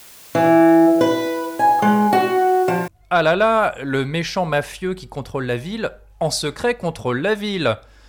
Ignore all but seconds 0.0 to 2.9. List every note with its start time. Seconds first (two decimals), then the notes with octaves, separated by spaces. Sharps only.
0.35 E3
1.01 B4
1.59 G#5
1.82 G#3
2.13 F#4
2.68 F3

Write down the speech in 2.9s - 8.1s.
ah là là, le méchant mafieux qui contrôle la ville, en secret contrôle la ville.